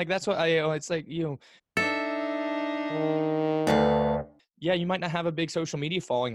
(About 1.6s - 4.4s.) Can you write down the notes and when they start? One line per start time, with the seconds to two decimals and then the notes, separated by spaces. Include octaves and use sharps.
1.77 D4 D#4 A4 E5
2.91 D#3
3.67 D2 A3 B4 F5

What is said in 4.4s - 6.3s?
yeah, you might not have a big social media following.